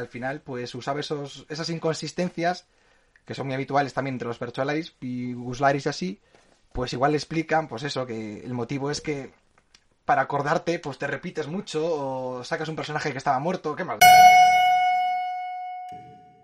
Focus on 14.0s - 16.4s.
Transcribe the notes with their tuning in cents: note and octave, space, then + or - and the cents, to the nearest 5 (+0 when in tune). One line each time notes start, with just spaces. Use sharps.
F#5 -20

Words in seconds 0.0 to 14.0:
al final pues usaba esos, esas inconsistencias que son muy habituales también entre los Bercholaris y Guslaris y así, pues igual le explican pues eso, que el motivo es que para acordarte pues te repites mucho o sacas un personaje que estaba muerto, ¿qué más